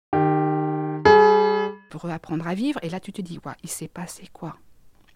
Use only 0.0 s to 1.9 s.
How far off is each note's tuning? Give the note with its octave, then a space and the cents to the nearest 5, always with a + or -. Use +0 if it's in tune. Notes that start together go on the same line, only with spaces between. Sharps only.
D#3 -30 G4 +0
G3 +0 G#4 +35